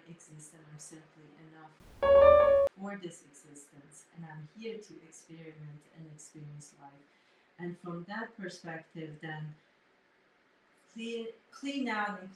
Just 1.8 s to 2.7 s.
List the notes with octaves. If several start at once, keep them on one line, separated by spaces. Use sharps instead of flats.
C#5
C#5
D5
C#5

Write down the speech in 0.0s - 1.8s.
exist and i'm simply enough